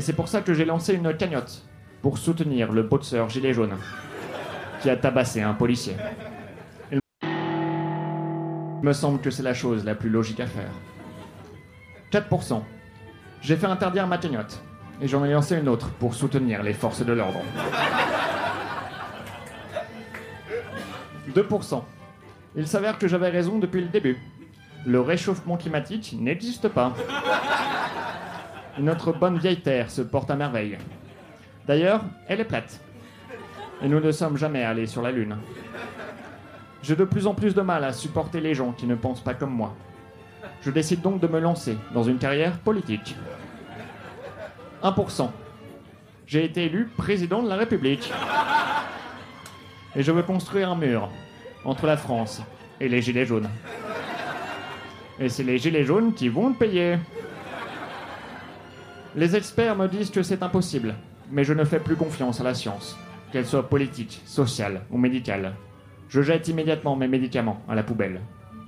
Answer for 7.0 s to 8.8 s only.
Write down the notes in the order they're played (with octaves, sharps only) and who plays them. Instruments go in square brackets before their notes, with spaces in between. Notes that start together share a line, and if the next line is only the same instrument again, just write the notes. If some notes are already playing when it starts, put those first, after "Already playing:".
[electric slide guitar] D#3 E4 F#4